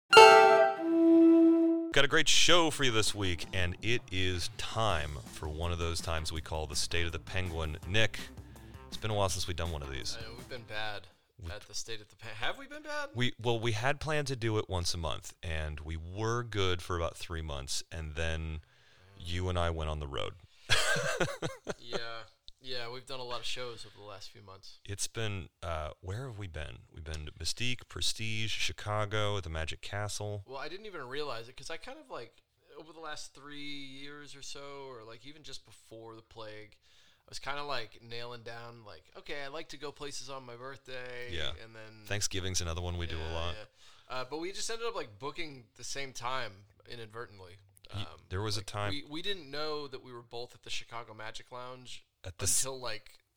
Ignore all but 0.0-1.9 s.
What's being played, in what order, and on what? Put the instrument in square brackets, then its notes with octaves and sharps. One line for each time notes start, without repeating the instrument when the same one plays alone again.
[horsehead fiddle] G4 E5 [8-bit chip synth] A4 F6
[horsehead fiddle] E4